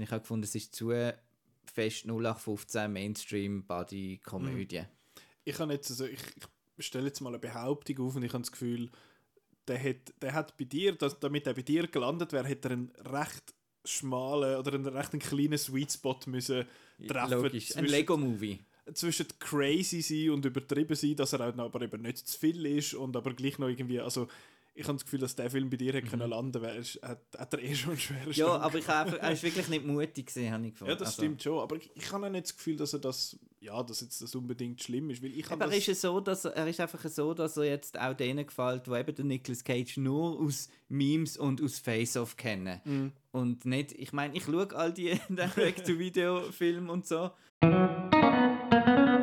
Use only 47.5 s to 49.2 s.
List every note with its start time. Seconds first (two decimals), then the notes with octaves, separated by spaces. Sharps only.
47.63 E3
47.72 F#3
48.13 D#4
48.22 A#3 C#4
48.33 B3
48.72 A#3
48.87 B3
48.97 C#4
49.07 B3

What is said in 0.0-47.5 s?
Ich habe gefunden, es ist zu fest 0815 Mainstream-Body-Komödie. Mhm. Ich habe jetzt also, ich, ich stelle jetzt mal eine Behauptung auf und ich habe das Gefühl, der hat, der hat bei dir, dass, damit er bei dir gelandet wäre, hat er einen recht schmalen oder einen recht kleinen Sweet Spot müssen treffen. Logisch, ein Lego-Movie. Zwischen crazy sein und übertrieben sein, dass er auch aber eben nicht zu viel ist und aber gleich noch irgendwie, also ich habe das Gefühl, dass der Film bei dir hätte mhm. landen können, hat, hat er eh schon einen schweren Ja, Stand aber ich habe, er ist wirklich nicht mutig gesehen, habe ich gefunden. Ja, das also. stimmt schon, aber ich, ich habe auch nicht das Gefühl, dass er das, ja, dass jetzt das unbedingt schlimm ist, weil ich aber das... ist es so, dass er, er ist einfach so, dass er jetzt auch denen gefällt, die eben den Nicolas Cage nur aus Memes und aus Face-Off kennen. Mhm. Und nicht, ich meine, ich schaue all die Direct-to-Video-Filme und so